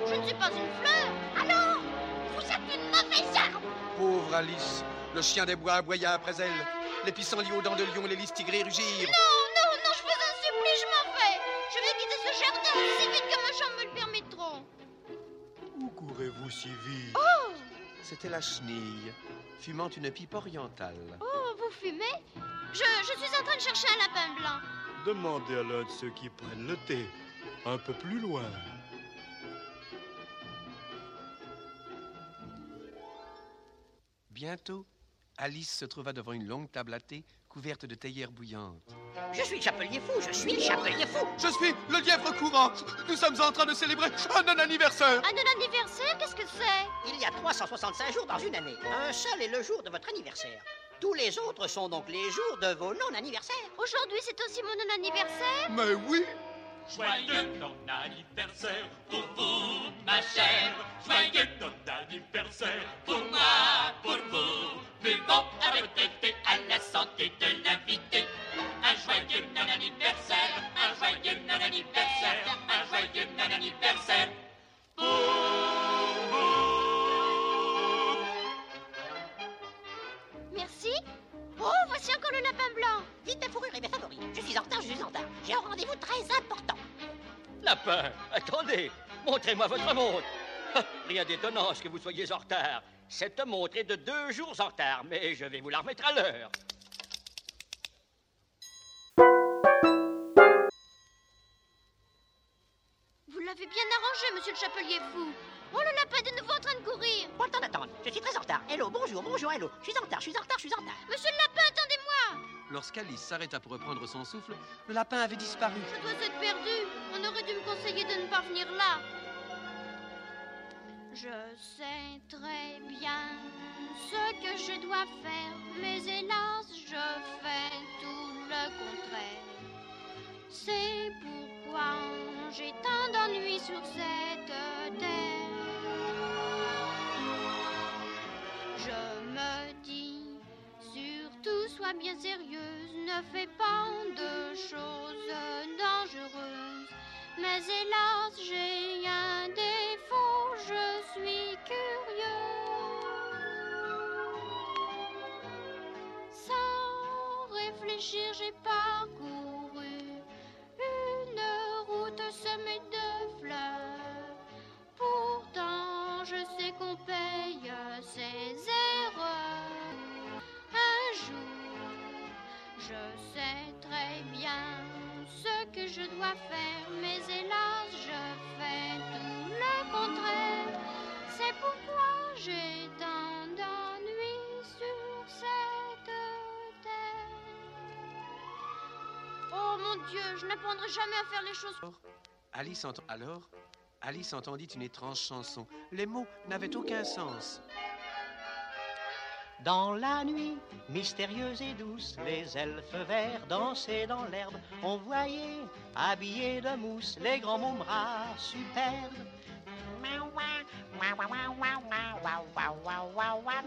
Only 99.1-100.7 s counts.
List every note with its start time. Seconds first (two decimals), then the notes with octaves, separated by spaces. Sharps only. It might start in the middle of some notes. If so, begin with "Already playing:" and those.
99.18 F4 B4 F#5
99.64 C#5 D5 G5
99.83 E4 E6
100.37 G4 G#4 C5 D5 F5